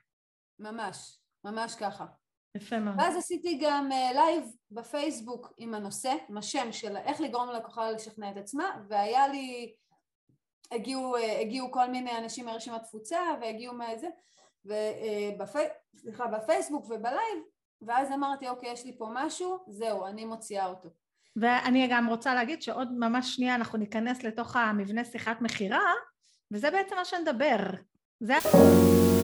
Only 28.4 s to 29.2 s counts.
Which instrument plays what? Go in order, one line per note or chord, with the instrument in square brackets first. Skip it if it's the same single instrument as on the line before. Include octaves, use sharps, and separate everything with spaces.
[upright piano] D#5
[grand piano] F#2 F3 A#3 C#4 F#4 [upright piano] C#5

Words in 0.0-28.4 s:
ממש, ממש ככה יפה מאוד. ואז עשיתי גם לייב אה, בפייסבוק עם הנושא, עם השם של איך לגרום ללקוחה לשכנע את עצמה, והיה לי הגיעו, הגיעו כל מיני אנשים מרשימת תפוצה והגיעו מזה, ובפי, סליחה, בפייסבוק ובלייב, ואז אמרתי, אוקיי, יש לי פה משהו, זהו, אני מוציאה אותו. ואני גם רוצה להגיד שעוד ממש שנייה אנחנו ניכנס לתוך המבנה שיחת מכירה, וזה בעצם מה שנדבר. זה כן.